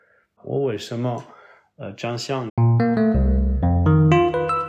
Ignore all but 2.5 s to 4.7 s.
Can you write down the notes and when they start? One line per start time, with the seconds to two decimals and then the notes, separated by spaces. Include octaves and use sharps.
2.58 A#2
2.80 A#3
2.97 A3
3.14 C2
3.63 F2
3.86 D#3
4.12 F4
4.34 B4
4.49 E6